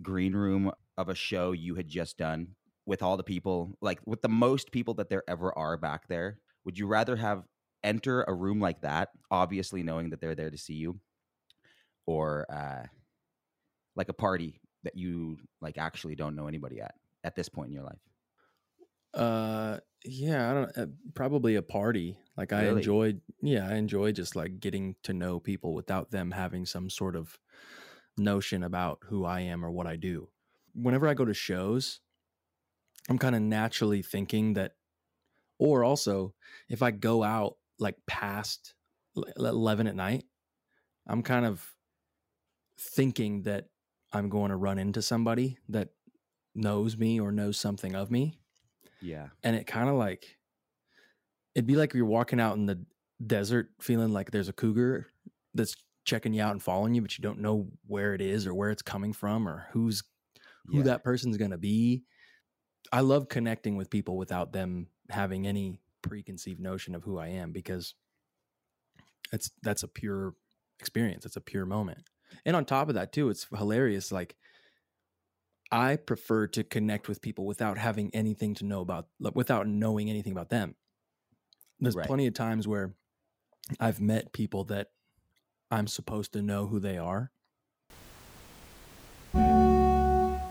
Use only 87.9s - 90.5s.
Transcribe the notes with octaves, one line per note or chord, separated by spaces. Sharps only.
C#2 F#3 A3 F#4